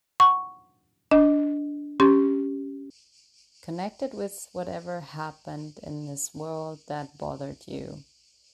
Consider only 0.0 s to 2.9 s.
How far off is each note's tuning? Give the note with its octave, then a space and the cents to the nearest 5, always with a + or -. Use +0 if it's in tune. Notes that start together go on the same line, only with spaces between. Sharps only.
F#5 +0 C#6 +0
D4 -10 D#5 +0
C#4 +0 G4 +0 C6 +0